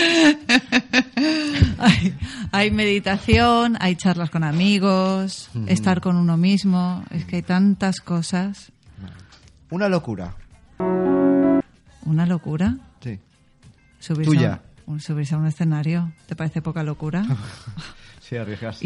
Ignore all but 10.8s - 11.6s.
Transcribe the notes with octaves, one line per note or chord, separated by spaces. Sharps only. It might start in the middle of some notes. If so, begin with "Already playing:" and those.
Already playing: F#3 E4
C#4
E4